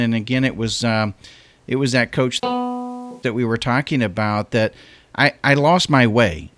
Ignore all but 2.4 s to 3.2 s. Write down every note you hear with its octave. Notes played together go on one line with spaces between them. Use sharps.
B3